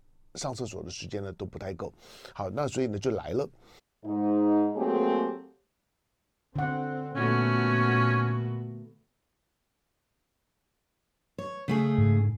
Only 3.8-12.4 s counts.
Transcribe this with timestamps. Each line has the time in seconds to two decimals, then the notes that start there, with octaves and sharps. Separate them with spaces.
4.04 G#2 D#4
4.75 F#3 A3 A#3 C4 G4 G#4
6.56 D3 C4 F#5
7.15 A#2 A3 B3 C#4 F#4
11.38 C#5
11.68 C#3 A3 G#4
11.98 G#2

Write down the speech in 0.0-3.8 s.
上厕所的时间呢都不太够。好，那所以呢就来了。